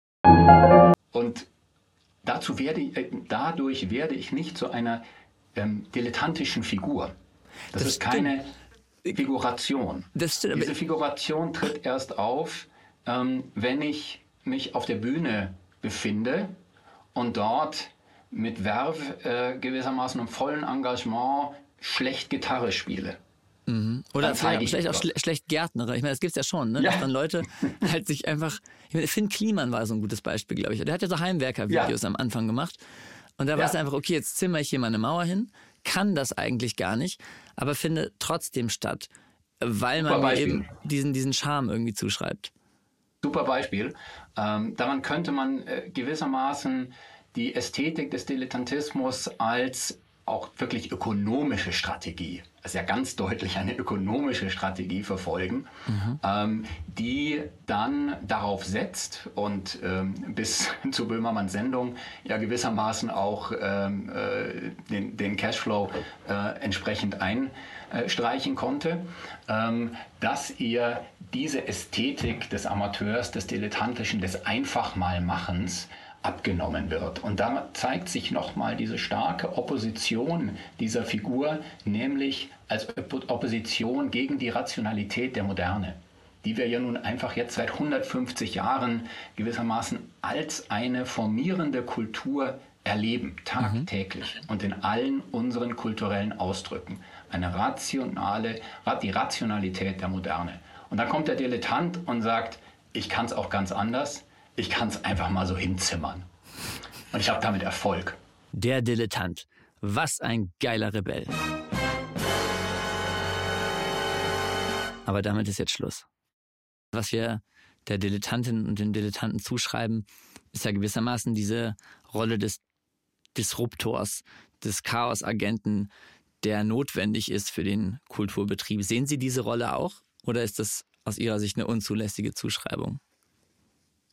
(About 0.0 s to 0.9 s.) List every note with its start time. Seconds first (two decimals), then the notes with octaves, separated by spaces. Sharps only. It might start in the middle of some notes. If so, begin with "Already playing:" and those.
0.24 F2 E3 G#5
0.48 F5
0.63 C5
0.71 F3 D5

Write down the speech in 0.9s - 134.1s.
und dazu werde äh, dadurch werde ich nicht zu einer ähm, dilettantischen Figur. Das, das ist keine Figuration. Diese Figuration tritt erst auf, ähm, wenn ich mich auf der Bühne befinde und dort mit Verve äh, gewissermaßen im vollen Engagement schlecht Gitarre spiele. Mhm. Oder vielleicht auch schle schlecht Gärtner. Ich meine, das gibt's ja schon, ne? Ja. dass dann Leute halt sich einfach. Ich meine, Finn Kliman war so ein gutes Beispiel, glaube ich. Der hat ja so Heimwerker-Videos ja. am Anfang gemacht. Und da ja. war es einfach, okay, jetzt zimmer ich hier mal eine Mauer hin, kann das eigentlich gar nicht, aber finde trotzdem statt, weil man mir eben diesen, diesen Charme irgendwie zuschreibt. Super Beispiel. Ähm, daran könnte man äh, gewissermaßen die Ästhetik des Dilettantismus als auch wirklich ökonomische Strategie, also ja ganz deutlich eine ökonomische Strategie verfolgen, mhm. ähm, die dann darauf setzt und ähm, bis zu Böhmermanns Sendung ja gewissermaßen auch ähm, äh, den, den Cashflow äh, entsprechend einstreichen konnte, ähm, dass ihr diese Ästhetik des Amateurs, des Dilettantischen, des Einfachmalmachens abgenommen wird. Und da zeigt sich nochmal diese starke Opposition dieser Figur, nämlich als Opposition gegen die Rationalität der Moderne, die wir ja nun einfach jetzt seit 150 Jahren gewissermaßen als eine formierende Kultur erleben, tagtäglich mhm. und in allen unseren kulturellen Ausdrücken. Eine rationale, die Rationalität der Moderne. Und dann kommt der Dilettant und sagt, ich kann es auch ganz anders ich kann es einfach mal so hinzimmern. Und ich habe damit Erfolg. Der Dilettant. Was ein geiler Rebell. Aber damit ist jetzt Schluss. Was wir der Dilettantin und den Dilettanten zuschreiben, ist ja gewissermaßen diese Rolle des Disruptors, des Chaosagenten, der notwendig ist für den Kulturbetrieb. Sehen Sie diese Rolle auch? Oder ist das aus Ihrer Sicht eine unzulässige Zuschreibung?